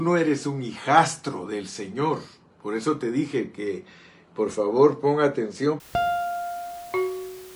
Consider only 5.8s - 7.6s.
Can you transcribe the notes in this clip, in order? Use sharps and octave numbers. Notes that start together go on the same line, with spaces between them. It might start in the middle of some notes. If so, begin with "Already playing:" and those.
F5
F#4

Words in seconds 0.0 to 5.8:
no eres un hijastro del Señor. Por eso te dije que, por favor, ponga atención